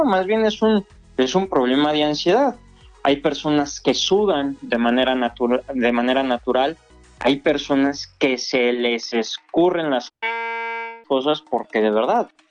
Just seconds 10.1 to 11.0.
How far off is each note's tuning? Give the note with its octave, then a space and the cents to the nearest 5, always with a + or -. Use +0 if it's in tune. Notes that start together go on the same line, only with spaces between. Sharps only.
A#3 -25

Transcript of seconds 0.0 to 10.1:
más bien es un, es un problema de ansiedad. Hay personas que sudan de manera, de manera natural, hay personas que se les escurren las